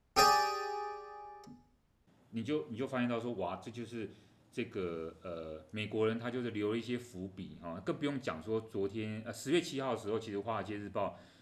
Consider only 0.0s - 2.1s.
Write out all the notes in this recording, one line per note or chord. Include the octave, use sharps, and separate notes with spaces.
G4 G#4 D5